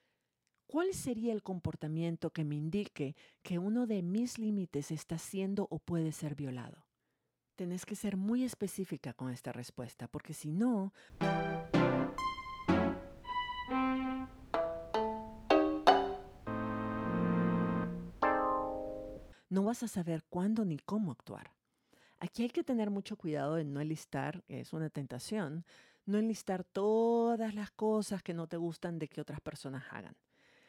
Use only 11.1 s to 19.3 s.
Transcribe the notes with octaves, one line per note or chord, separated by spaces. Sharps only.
E3 G3 G5
C3 E3 G3 C4 D4 F4
C6
F2 A2 F#3 C#4 E4
B5
C4
E3
A3
D#4 G4 C#5
G3 C#4 F#5
A2 C4 D#4
F3 A#3
C4 D#4 G#4 A4 C5 D5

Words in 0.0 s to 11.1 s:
¿Cuál sería el comportamiento que me indique que uno de mis límites está siendo o puede ser violado? Tenés que ser muy específica con esta respuesta, porque si no,